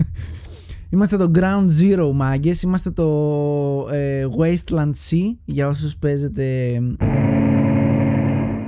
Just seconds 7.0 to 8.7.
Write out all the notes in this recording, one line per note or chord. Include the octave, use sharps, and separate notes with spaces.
G1 A2 C#3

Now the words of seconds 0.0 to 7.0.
Είμαστε το Ground Zero μάγκες, είμαστε το ε, Wasteland Sea για όσους παίζετε,